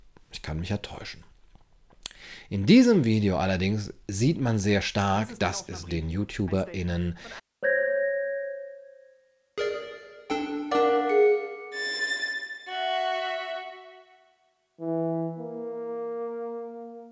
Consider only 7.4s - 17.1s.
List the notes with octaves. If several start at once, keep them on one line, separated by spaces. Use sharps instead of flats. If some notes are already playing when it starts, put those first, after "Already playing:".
C5 C#5 G6 G#6 A#6
G#4 A#4 D5
D4 A4 G5
D4 A#4 D5 F5 F#5 D6
G#4 C#7
A6
F#4 E5
E3
A#3